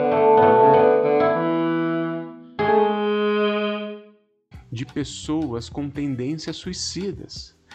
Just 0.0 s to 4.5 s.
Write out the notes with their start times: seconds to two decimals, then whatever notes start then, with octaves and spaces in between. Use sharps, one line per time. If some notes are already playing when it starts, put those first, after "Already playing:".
Already playing: D3 B3
0.12 A3
0.37 A2 A3 B3
0.51 B2
0.62 C#3
0.73 D3 B3
1.04 D3
1.20 E4
1.35 E3
2.59 G#3 G#4
2.68 A3
2.78 G#3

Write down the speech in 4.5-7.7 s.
de pessoas com tendências suicidas.